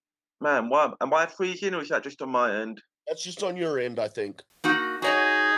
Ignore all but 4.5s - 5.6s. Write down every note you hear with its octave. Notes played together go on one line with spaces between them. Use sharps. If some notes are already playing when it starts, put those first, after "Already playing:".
A#3 D#4 F#4
D#4 F#4 G#4 C#5 D#5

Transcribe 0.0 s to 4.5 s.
man, why am I freezing, or is that just on my end? That's just on your end, I think.